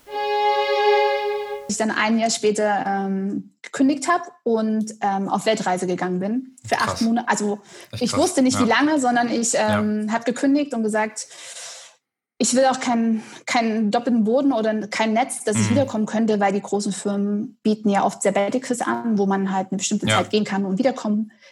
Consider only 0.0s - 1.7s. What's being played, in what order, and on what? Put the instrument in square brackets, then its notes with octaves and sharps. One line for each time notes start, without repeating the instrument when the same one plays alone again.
[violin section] G#4 C#5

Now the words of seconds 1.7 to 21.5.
ich dann ein Jahr später ähm, gekündigt habe und ähm, auf Weltreise gegangen bin für krass. acht Monate. Also ich krass. wusste nicht, ja. wie lange, sondern ich ähm, ja. habe gekündigt und gesagt, ich will auch keinen keinen doppelten Boden oder kein Netz, dass ich mhm. wiederkommen könnte, weil die großen Firmen bieten ja oft Sabbaticals an, wo man halt eine bestimmte ja. Zeit gehen kann und wiederkommen